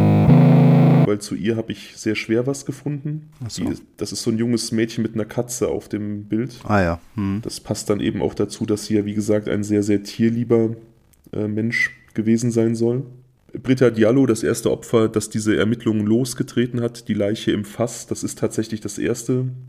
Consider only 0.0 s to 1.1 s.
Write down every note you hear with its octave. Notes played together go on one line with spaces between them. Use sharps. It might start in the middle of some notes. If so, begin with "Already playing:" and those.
Already playing: G#2 D#3 G#3
C#3 E3 B3